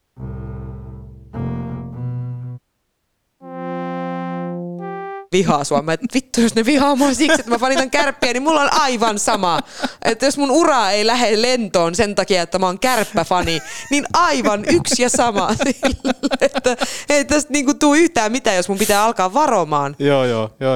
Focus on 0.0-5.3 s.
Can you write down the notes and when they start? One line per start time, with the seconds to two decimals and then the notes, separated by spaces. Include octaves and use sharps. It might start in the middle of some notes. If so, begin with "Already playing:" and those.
0.17 C2 A2
1.33 F1 A#3
1.92 B2
3.43 F3 C4
4.80 G4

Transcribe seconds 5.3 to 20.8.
vihaa sua. Mä, että vittu, jos ne vihaa mua siksi, että mä fanitan kärppiä, niin mulla on aivan sama. Että jos mun ura ei lähde lentoon sen takia, että mä oon kärppäfani, niin aivan yksi ja sama. Sille, että ei tästä niinku tuu yhtään mitään, jos mun pitää alkaa varomaan Joo, joo, joo,